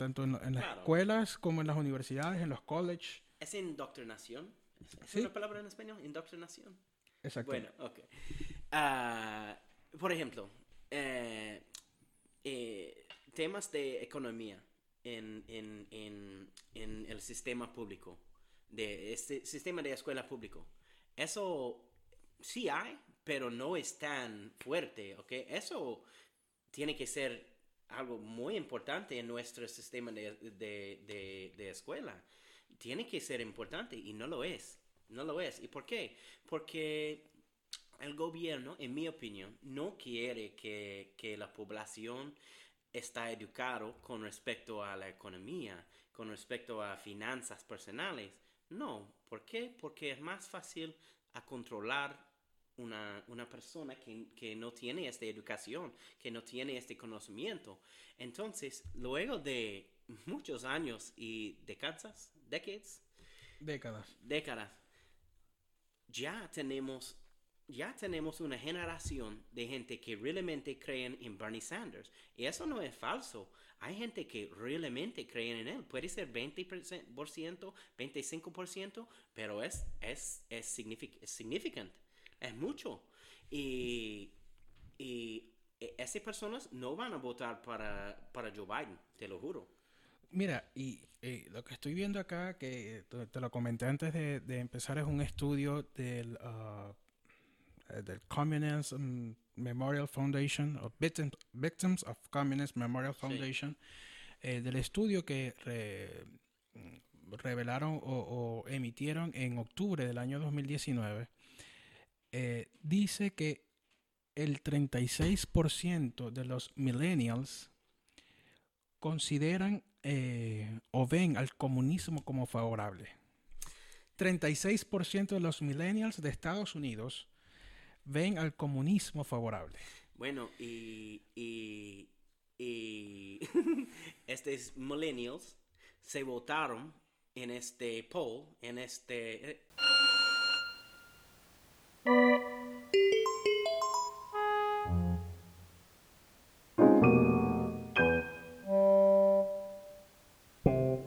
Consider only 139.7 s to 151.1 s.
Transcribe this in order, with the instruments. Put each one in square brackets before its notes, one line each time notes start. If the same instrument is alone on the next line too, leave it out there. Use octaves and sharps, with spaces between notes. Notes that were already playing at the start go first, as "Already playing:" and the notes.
[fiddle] F6
[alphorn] B3 [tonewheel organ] D5 B5
[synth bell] G4
A4
C6
G#4
E5
C6
B5
[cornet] G#4
[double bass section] F2
[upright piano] G#3 C4 C#4 D#4 F4
F1 B2 A#3 D6 D#7
E2 B4 G6 D#7 G7
[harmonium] G3
[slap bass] C3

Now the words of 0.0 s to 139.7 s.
tanto en, en las Claro. escuelas como en las universidades, en los colleges. ¿Es indoctrinación? ¿Es, Sí. una palabra en español? Indoctrinación. Exacto. Bueno, ok. Ah, por ejemplo, temas de economía en, en, en, en el sistema público, de este sistema de escuela público. Eso sí hay, pero no es tan fuerte, ¿ok? Eso tiene que ser algo muy importante en nuestro sistema de, de, de, de escuela. Tiene que ser importante y no lo es. No lo es. ¿Y por qué? Porque el gobierno, en mi opinión, no quiere que, que la población está educado con respecto a la economía, con respecto a finanzas personales. No, ¿por qué? Porque es más fácil a controlar una, una persona que, que, no tiene esta educación, que no tiene este conocimiento. Entonces, luego de muchos años y décadas, decades, décadas, décadas, ya tenemos ya tenemos una generación de gente que realmente creen en Bernie Sanders. Y eso no es falso. Hay gente que realmente creen en él. Puede ser 20%, 25%, pero es, es, es, significant. Es mucho. Y, y e, esas personas no van a votar para, para Joe Biden, te lo juro. Mira, y lo que estoy viendo acá, que te, lo comenté antes de, de, empezar, es un estudio del uh, del Communism Memorial Foundation, o Victims, of Communist Memorial Foundation, eh, del estudio que revelaron o, emitieron en octubre del año 2019, eh, dice que el 36% de los millennials consideran o ven al comunismo como favorable. 36% de los millennials de Estados Unidos ven al comunismo favorable. Bueno, y, y, y estos millennials se votaron en este poll, en este,